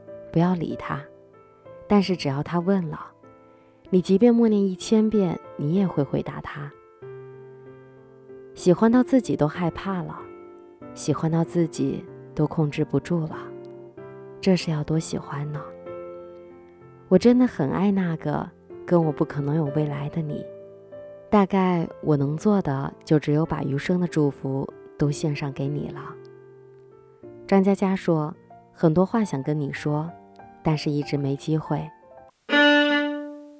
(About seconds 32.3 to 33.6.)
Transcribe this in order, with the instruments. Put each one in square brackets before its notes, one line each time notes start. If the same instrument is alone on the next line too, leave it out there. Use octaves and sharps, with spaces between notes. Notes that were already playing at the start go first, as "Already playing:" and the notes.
[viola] D4